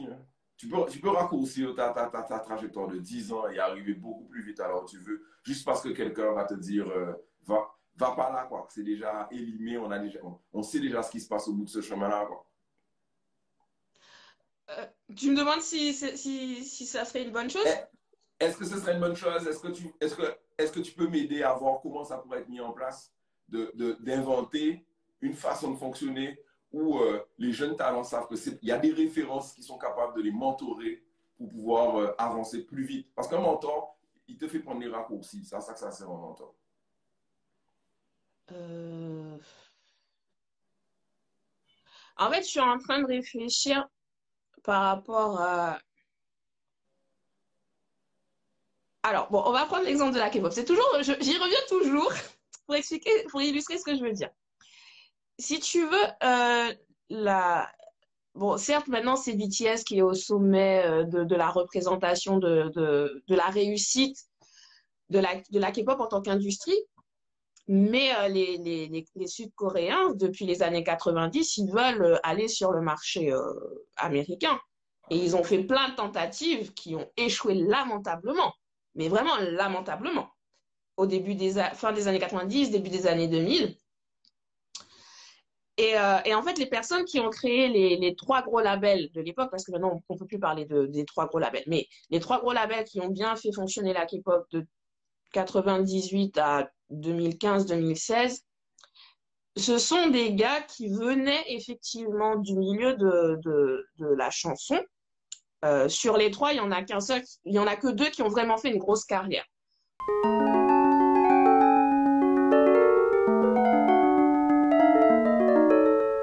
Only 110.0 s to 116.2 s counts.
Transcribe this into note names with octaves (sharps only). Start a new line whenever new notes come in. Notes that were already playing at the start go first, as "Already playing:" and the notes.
Already playing: C6
G#4
A3 A#5
C#4
G#5
F#4
C#4 A5
C#4
A5
F#4
F#4 G#5
F#5
C#4 G5
A4 G5
C#4 G#5
C#4
C#4
C#4
F#4
C#4
A4 D5
F#4
A#4
A4
G4
G4
A3
A3 B4
A3 F#5
F5
D4
F#4 F#5
D4
D4
D4
D4
D4
E5
D#4 F5
A4
E5
A#3
A#3 D#5
F#4
D5
D#4
A4 C#5
A4
A4